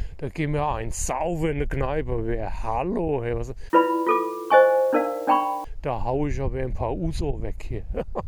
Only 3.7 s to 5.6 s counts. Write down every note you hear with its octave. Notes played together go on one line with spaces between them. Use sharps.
E4 F4 B4 D5 B5
F4 A4 D6
C5 D#5 G#5 C#6
D4 D#4 A#4 D5 F5
D4 D5 G5 A#5 B5 C#6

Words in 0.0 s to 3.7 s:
Da gehen wir ein sauber in die Kneipe. Wer, hallo, hey, was,